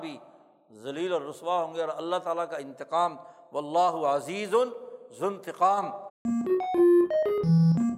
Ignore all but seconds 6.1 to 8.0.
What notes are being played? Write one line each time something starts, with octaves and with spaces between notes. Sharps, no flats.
A#3
F#4
F#5
F4
D#5
G#4
E3
E3
A#3